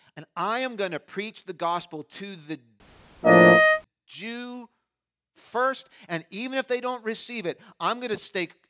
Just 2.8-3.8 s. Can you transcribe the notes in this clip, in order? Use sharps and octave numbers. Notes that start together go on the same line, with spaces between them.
A2 F3 A#3 D4 D#5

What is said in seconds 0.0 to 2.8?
And I am going to preach the gospel to the